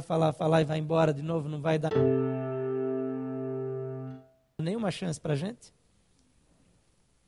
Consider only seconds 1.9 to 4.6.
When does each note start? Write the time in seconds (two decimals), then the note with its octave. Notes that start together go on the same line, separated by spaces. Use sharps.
1.91 C3 A4